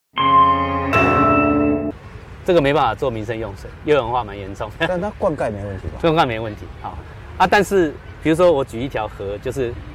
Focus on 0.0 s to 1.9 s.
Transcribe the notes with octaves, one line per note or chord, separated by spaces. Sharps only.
F2 C#3 C6
D2 A#2 E5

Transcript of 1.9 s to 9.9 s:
这个没办法做民生用水，优氧化蛮严重。但它灌溉没问题吧？灌溉没问题，好啊。但是比如说我举一条河，就是